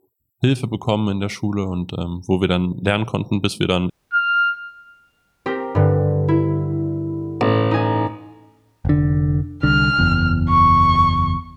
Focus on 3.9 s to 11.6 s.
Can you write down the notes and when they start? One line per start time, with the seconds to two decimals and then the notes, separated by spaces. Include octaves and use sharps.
4.13 F6
5.46 C4 G4 A#4
5.75 G2 D3
6.28 E4
7.41 A1
7.71 D#4 G#5
8.85 F1 D3
9.63 C2 D3 F6
9.99 F#1 E2
10.49 C#6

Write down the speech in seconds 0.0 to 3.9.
Hilfe bekommen in der Schule und ähm, wo wir dann lernen konnten, bis wir dann